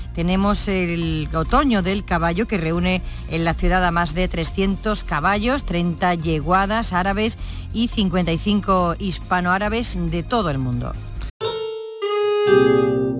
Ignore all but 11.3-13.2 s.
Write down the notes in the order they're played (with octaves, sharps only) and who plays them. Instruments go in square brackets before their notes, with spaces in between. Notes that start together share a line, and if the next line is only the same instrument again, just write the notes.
[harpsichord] A4 A#4
[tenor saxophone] G#4
[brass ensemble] C2 A#2 [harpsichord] G4